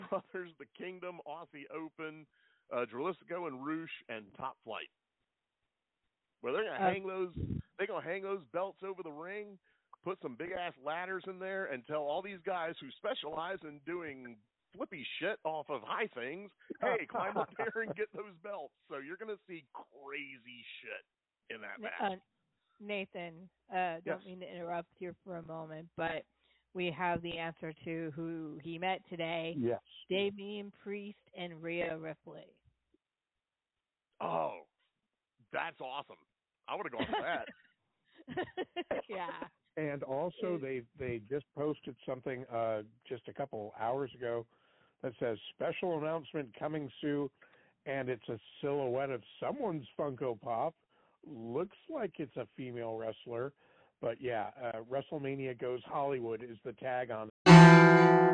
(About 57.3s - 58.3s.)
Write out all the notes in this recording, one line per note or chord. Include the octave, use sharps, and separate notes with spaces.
E3 F3 F#4